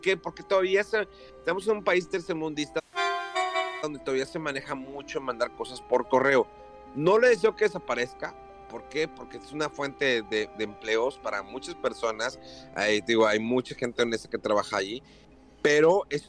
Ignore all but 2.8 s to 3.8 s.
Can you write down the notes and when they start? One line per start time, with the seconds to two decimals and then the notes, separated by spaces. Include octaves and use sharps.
2.96 F4 G4
3.35 E4 F#4
3.54 E4 F#4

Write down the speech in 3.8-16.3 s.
donde todavía se maneja mucho mandar cosas por correo. No le deseo que desaparezca. ¿Por qué? Porque es una fuente de, empleos para muchas personas. digo, hay mucha gente honesta que trabaja allí. Pero es